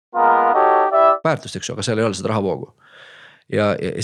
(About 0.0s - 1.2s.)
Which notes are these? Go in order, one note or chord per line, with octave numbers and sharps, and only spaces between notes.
G#3 A#3 B3 F4 A#4
D#4 F#4 G4 A4 C#5 D#5
E4 G4 D5 E5